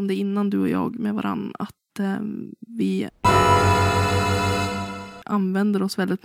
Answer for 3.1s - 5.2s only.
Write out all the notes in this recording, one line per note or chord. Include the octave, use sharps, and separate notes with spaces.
F#1 G2 G3 B4 F5 B5 E6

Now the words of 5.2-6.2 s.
använder oss väldigt